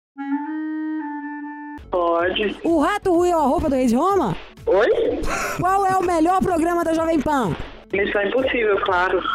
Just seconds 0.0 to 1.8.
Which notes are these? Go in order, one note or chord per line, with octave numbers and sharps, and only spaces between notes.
C#4
D4
D#4
D4
D4
D4